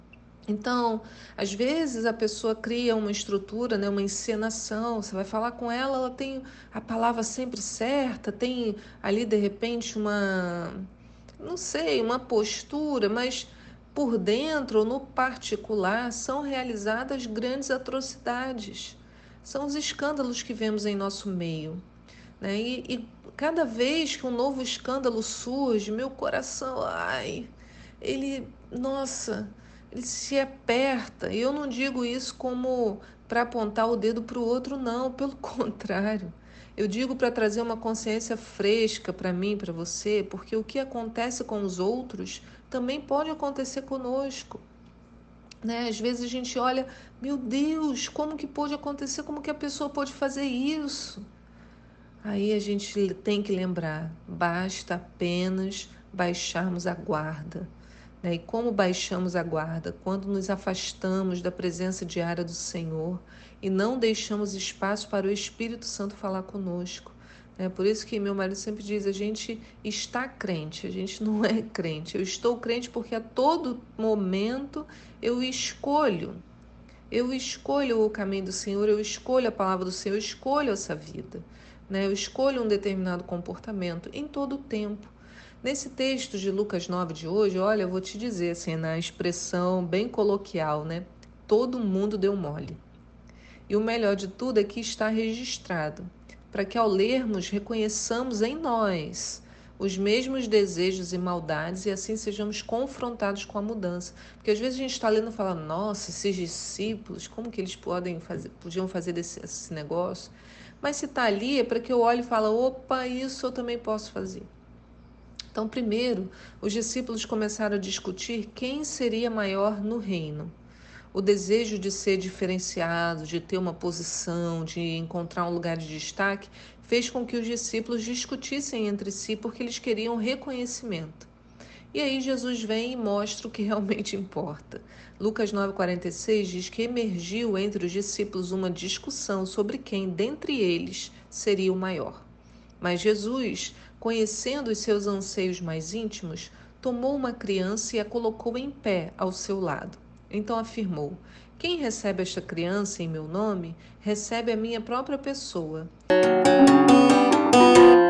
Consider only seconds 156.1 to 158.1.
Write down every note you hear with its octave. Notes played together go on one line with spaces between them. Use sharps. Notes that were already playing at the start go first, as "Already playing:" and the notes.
Already playing: F#3 D#4
D#2
F#3 D4
C#4
C#3
D4
B3 C#4
G3 D4
G2 D#4
D#4
B3
F4
F3 F4